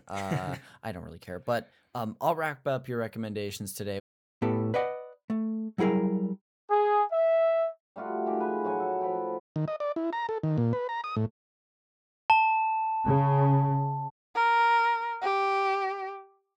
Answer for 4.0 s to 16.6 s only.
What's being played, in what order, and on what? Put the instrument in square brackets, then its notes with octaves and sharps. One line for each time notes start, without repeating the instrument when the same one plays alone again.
[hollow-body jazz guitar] A2 B3 G4 A4
B4 D5 D#5 F#5
A3
F#3 G3 E4 G#4 A#4
[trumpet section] G#4
E5
[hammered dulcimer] G3 A3 F4 F#4
D#3 G#3 G4
G#4 B4 G#5
A2 F#3 F#4 G#5
A4
F3 B4 C#5 G5
[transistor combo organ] D#3
D#5
D5
E4
A#5
A4
D#3
A#2
B4
A#5
D#6
A2
[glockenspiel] A5
[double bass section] C#3
[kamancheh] A#4
G4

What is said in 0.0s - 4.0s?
Uh, i don't really care. But um, i'll wrap up your recommendations today.